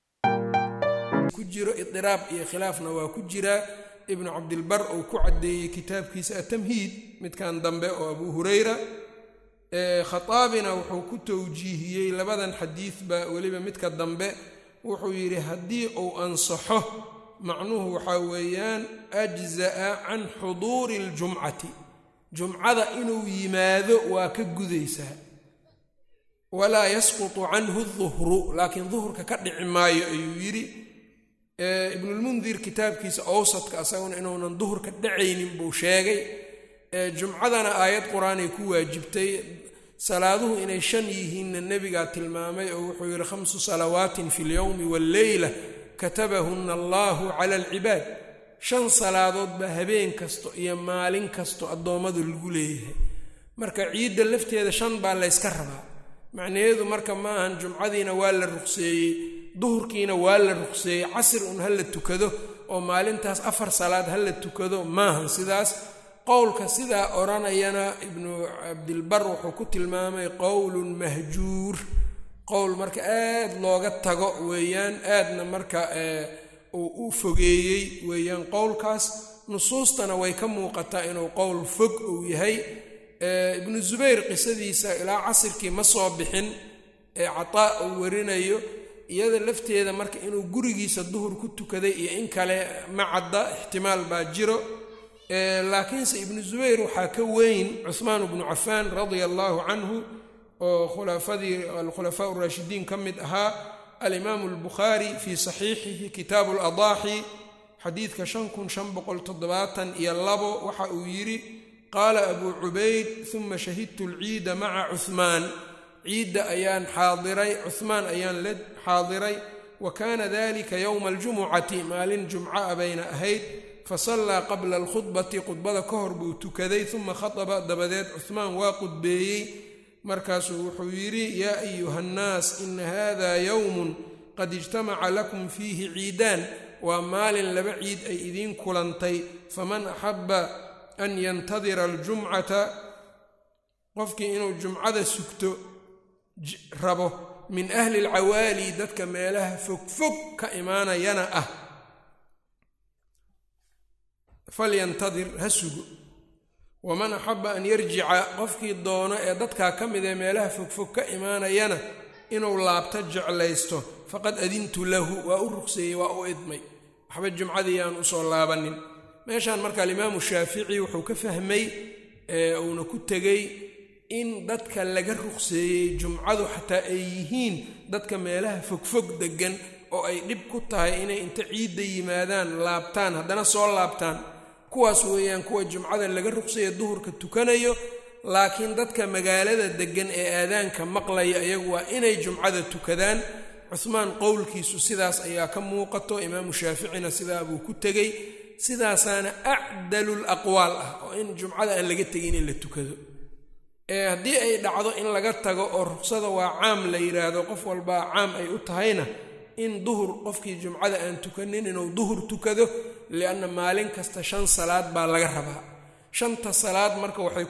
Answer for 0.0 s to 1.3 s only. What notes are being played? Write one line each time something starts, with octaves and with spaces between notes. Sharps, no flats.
A#2 G3 A#3 G5
G5
D5
C#3 E3 G#3 C#4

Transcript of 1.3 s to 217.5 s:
ku jiro idiraab iyo khilaafna waa ku jiraa ibnu cabdilbar uu ku caddeeyey kitaabkiisa atamhiid midkan dambe oo abu hureyra khataabina wuxuu ku towjiihiyey labadan xadiidba weliba midka dambe. Wuxuu yidhi haddii uu ansaxo macnuhu waxaa weeyaan ajza'a can xuduuri اljumcati jumcada inuu yimaado waa ka gudaysaa walaa yasqutu canhu duhru laakiin duhurka ka dhici maayo ayuu yidhi. Ibnulmundir kitaabkiisa owsadka asaguna inuunan duhurka dhacaynin buu sheegay. Jumcadana aayad qur'aanay ku waajibtay. Salaaduhu inay shan yihiinna nebigaa tilmaamay oo wuxuu yidhi khamsu salawaatin fi lyowmi walleyla katabahunna allaahu cala alcibaad. Shan salaadood baa habeen kasto iyo maalin kasto addoommadu lagu leeyahay. Marka ciidda lafteeda shan baa layska rabaa. Macnaheedu marka ma ahan jumcadiina waa la ruqseeyey duhurkiina waa la ruqseeyey casir un ha la tukado oo maalintaas afar salaad ha la tukado maahan sidaas. Qowlka sidaa odhanayana ibnu cabdilbar wuxuu ku tilmaamay qowlun mahjuur qowl marka aad looga tago weeyaan aadna marka uu u fogeeyey weeyaan qowlkaas nusuustana way ka muuqataa inuu qowl fog uu yahay. Ibnu zubayr qisadiisa ilaa casirkii ma soo bixin ee cataa uu warinayo iyada lafteeda marka inuu gurigiisa duhur ku tukaday iyo in kale ma cadda ixtimaal baa jiro. Laakiinse ibnu zubayr waxaa ka weyn cuhmaan bnu cafaan radia allaahu canhu oo khulafadii alkhulafaa raashidiin ka mid ahaa alimaamu albukhaari fii saxiixihi kitaabu ladaaxi xadiidka iyo labo waxa uu yidhi qaala abuu cubayd uma shahidtu alciida maca cuhmaan ciidda ayaan xaadiray cuhmaan ayaan la xaadiray wa kaana dalika yowma aljumucati maalin jumca bayna ahayd fasallaa qabla alkhudbati khudbada ka hor buu tukaday uma khataba dabadeed cuhmaan waa qudbeeyey markaasuu wuxuu yidhi yaa ayuha annaas ina hada yowmun qad ijtamaca lakum fiihi ciidaan waa maalin laba ciid ay idiin kulantay. Faman axabba an yantadira aljumcata. Qofkii inuu jumcada sugto rabo min ahli alcawaali dadka meelaha fogfog ka imaanayana ah. Falyantadir ha sugo waman axaba an yarjica qofkii doono ee dadkaa ka mid ee meelaha fogfog ka imaanayana inuu laabto jeclaysto faqad adintu lahu waa u rugseeyey waa u idmay. Waxba jumcadii aan u soo laabanin. Meeshaan marka alimaamu shaafici wuxuu ka fahmay uuna ku tegey in dadka laga ruqseeyey jumcadu xataa ay yihiin dadka meelaha fogfog deggan oo ay dhib ku tahay inay inta ciidda yimaadaan laabtaan haddana soo laabtaan kuwaas weeyaan kuwa jumcada laga ruqsaya duhurka tukanayo laakiin dadka magaalada deggan ee aadaanka maqlaya iyagu waa inay jumcada tukadaan. Cuhmaan qowlkiisu sidaas ayaa ka muuqato imaamu shaaficina sidaa buu ku tegey sidaasaana acdalu laqwaal ah oo in jumcada aan laga tegin in la tukado. Ee haddii ay dhacdo in laga tago oo ruksada waa caam la yidhaahdo qof walbaa caam ay u tahayna in duhur qofkii jumcada aan tukanin inuu duhur tukado lianna maalin kasta shan salaad baa laga rabaa. Shanta salaad marka waxay